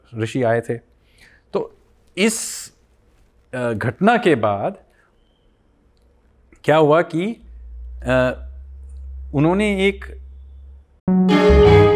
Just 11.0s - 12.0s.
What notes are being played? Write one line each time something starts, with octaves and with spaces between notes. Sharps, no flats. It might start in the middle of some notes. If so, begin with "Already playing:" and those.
F#3
G#3 D4 G#4
C#2
G2 D#3 D#4 G#4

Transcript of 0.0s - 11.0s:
ऋषि आए थे। तो इस घटना के बाद क्या हुआ कि उन्होंने एक